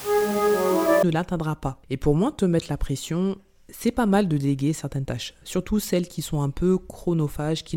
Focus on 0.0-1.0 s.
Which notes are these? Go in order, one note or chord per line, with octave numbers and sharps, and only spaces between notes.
G#4
G#3
G#4
F#3
E4
D5